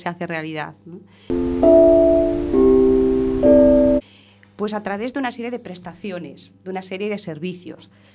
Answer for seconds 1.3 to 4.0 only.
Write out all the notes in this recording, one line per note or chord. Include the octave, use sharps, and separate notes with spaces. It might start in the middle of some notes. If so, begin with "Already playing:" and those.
Already playing: C4 F4 A4
D4 F4 A4 E5
C4 E4 G4
C4 E4 A4 D5